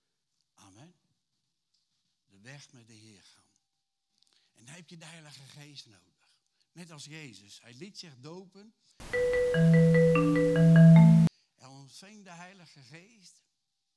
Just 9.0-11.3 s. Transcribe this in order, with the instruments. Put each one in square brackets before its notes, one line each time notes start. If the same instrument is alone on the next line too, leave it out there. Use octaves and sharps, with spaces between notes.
[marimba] B4
B4
E3
B4
B4
D4
B4
E3
E3
A3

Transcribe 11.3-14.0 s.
Hij ontving de Heilige Geest.